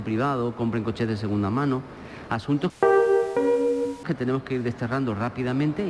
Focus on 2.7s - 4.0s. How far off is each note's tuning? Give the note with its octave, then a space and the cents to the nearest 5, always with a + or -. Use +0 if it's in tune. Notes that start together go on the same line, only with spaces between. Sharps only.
G4 +0 A#4 +0 E5 -20
C#4 +0 A#4 +45